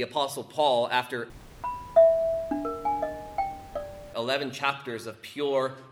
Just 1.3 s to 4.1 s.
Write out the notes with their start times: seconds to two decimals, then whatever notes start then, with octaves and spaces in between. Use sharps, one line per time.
1.64 B5
1.96 E5
2.51 D4
2.65 A#4
2.85 G#5
3.02 D#5
3.38 G5
3.75 D5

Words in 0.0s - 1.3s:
Apostle Paul, after